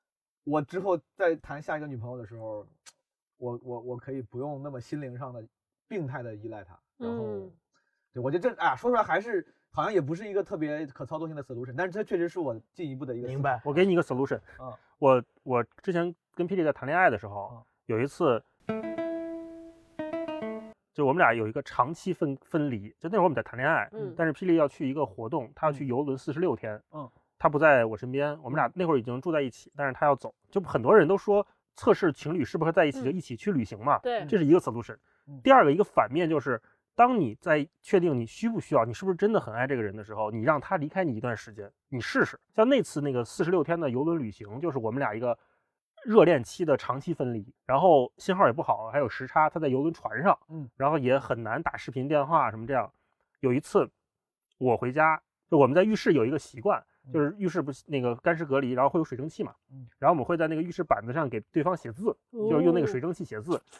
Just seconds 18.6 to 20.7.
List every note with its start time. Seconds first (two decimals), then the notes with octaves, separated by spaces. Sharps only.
18.69 A3
18.83 E4
18.98 E4
19.99 D#4
20.13 E4
20.28 D#4
20.42 A3